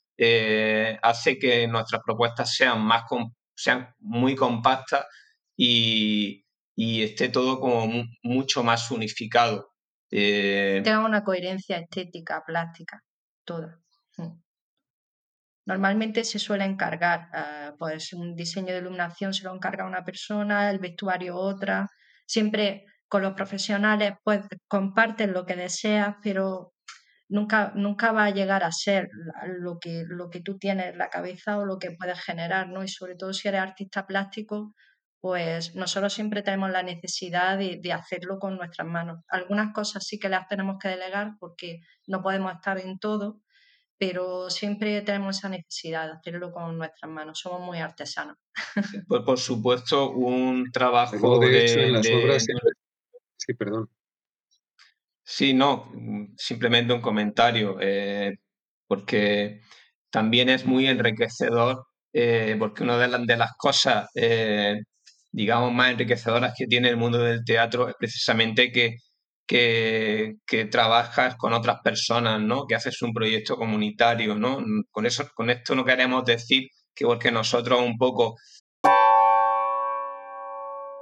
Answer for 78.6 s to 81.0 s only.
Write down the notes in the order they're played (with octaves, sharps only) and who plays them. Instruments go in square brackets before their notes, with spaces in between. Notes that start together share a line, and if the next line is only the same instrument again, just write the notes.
[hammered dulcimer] C#5 G5 A5 B5